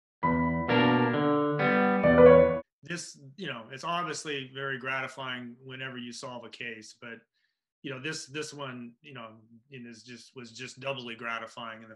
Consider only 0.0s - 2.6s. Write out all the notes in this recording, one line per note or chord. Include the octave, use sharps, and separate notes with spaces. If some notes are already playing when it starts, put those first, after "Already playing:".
E2 B5
B2 A#3 D4 A#4
D3
G3 B3
E2 D5
B4
C#5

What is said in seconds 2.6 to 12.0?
this, you know, it's obviously very gratifying whenever you solve a case, but you know, this this one, you know, is just was just doubly gratifying in the